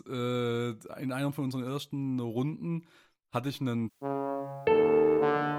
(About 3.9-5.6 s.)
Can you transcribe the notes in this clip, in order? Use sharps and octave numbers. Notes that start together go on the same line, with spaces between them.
C#3
D#2 A4
D3